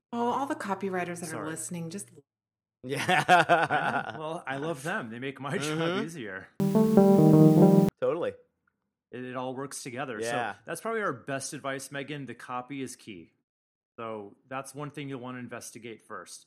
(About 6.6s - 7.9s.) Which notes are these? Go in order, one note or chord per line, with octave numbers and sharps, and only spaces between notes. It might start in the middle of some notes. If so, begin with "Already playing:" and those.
Already playing: D#3 G3
A3
G3
D#3
D#3
F3
F3
G3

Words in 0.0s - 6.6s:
Oh, all the copywriters that are listening, just I Yeah. well, I love them. They make my Mhm. job easier.